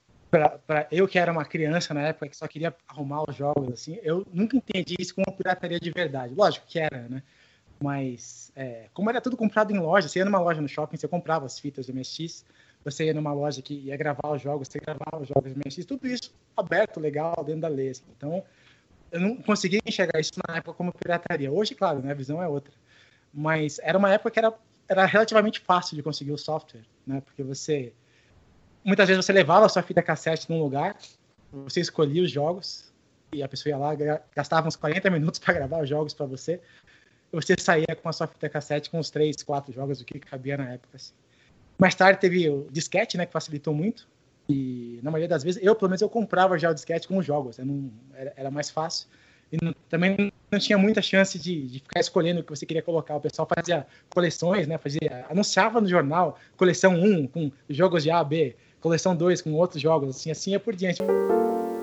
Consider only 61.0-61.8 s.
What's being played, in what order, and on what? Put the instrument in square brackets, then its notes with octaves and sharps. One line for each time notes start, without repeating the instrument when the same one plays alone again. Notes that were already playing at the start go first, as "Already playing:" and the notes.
Already playing: [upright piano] G3 A4 C#5
G4 A#4
A#3 F4 A4
F4